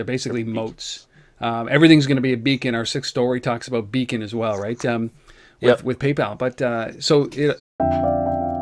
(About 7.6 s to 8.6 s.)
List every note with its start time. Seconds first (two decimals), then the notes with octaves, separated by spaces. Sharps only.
7.80 F2 D3 F3 E5 G5
8.03 D5 F5
8.26 E5 G5
8.41 F5